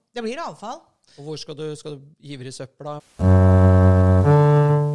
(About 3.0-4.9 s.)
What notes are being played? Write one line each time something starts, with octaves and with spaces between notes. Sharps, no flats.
F#2
D3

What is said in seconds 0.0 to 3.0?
Det blir avfall. Og hvor skal du, skal du hive det i søpla?